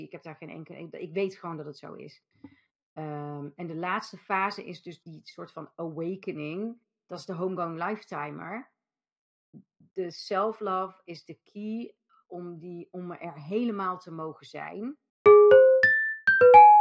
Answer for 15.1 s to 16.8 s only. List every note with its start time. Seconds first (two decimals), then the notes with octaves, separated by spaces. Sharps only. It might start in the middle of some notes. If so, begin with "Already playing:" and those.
15.26 G#4
15.51 C5
15.83 A6
16.27 G6
16.41 B4
16.54 G#5